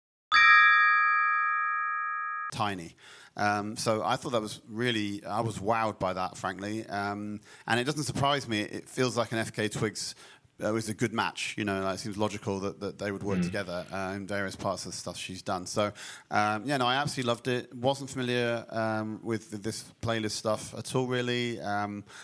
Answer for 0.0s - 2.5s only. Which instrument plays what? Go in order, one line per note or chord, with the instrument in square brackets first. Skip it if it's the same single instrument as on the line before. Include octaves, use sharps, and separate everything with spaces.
[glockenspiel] D#6 E6 G#6 A#6 D7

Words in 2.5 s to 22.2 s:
tiny. Um, so I thought that was really, I was wowed by that, frankly. Um, and it doesn't surprise me. It feels like an FKA Twigs uh, was a good match. You know, like, it seems logical that, that they would work together uh, in various parts of the stuff she's done. So, um, yeah, no, I absolutely loved it. Wasn't familiar um, with this playlist stuff at all, really, um,